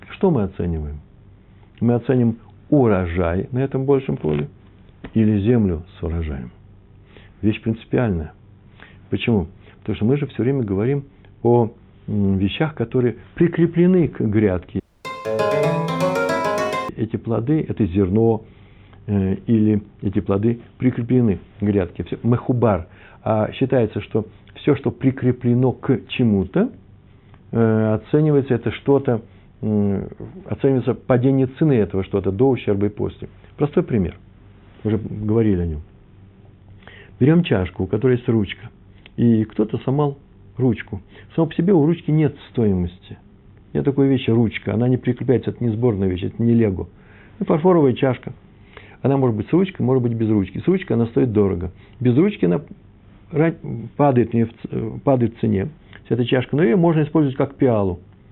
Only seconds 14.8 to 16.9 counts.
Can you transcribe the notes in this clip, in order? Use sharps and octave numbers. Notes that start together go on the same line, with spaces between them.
C5
A2
G#3
D3
E3
C4
F#3
A#4
E4
G#3
F#4
C5